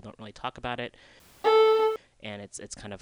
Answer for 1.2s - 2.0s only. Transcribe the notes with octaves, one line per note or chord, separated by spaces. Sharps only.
A4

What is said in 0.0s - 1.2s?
don't really talk about it,